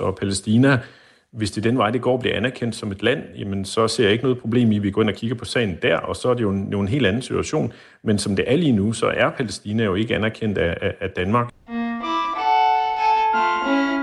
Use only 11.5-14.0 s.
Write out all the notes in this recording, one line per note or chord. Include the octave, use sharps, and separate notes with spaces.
A#3
E4 D6
A4 F#5
A4 G#5
A3 F4 F6
C#4 E4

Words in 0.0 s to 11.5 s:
og Palæstina hvis det den vej, det går, bliver anerkendt som et land, jamen så ser jeg ikke noget problem i, at vi går ind og kigger på sagen der, og så er det jo en, jo en helt anden situation. Men som det er lige nu, så er Palæstina jo ikke anerkendt af, af Danmark